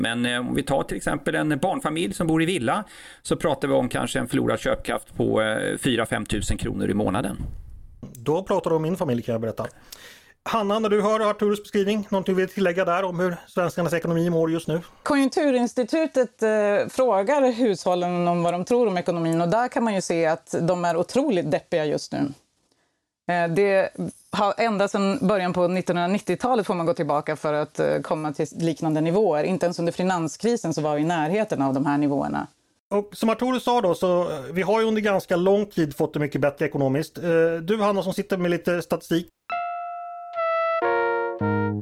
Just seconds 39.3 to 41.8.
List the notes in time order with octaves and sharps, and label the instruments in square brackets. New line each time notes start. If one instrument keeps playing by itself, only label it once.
[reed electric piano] F5 E6
[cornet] E5
[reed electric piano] F4 C#5 [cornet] A#4
[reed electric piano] G#2 [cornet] A#4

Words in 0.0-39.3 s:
Men eh, om vi tar till exempel en barnfamilj som bor i villa så pratar vi om kanske en förlorad köpkraft på 4-5 eh, tusen kronor i månaden. Då pratar du om min familj kan jag berätta. Hanna, när du hör Arturus beskrivning, någonting du vill tillägga där om hur svenskarnas ekonomi mår just nu? Konjunkturinstitutet eh, frågar hushållen om vad de tror om ekonomin och där kan man ju se att de är otroligt deppiga just nu. Eh, det har ända sedan början på 1990-talet får man gå tillbaka för att eh, komma till liknande nivåer. Inte ens under finanskrisen så var vi i närheten av de här nivåerna. Och som Arturo sa då, så eh, vi har ju under ganska lång tid fått det mycket bättre ekonomiskt. Du Hanna som sitter med lite statistik,